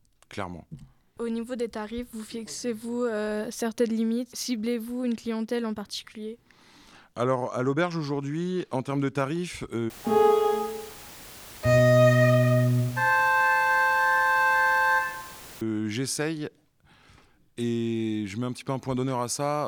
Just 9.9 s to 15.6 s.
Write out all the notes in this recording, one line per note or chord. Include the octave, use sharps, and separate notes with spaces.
A3 G#4
B2 D#5
C5 A5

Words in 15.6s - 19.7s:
j'essaye et je mets un petit peu un point d'honneur à ça.